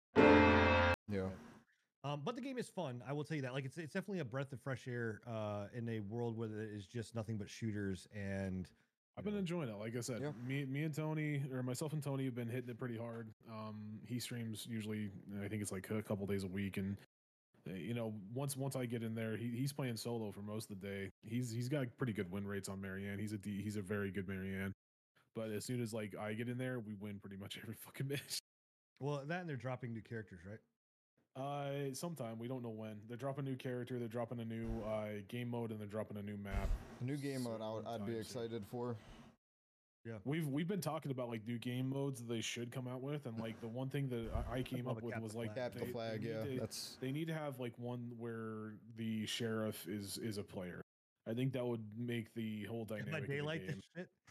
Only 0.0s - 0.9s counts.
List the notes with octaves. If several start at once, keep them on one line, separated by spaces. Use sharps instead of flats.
A1 F2 A3 A#3 D4 C5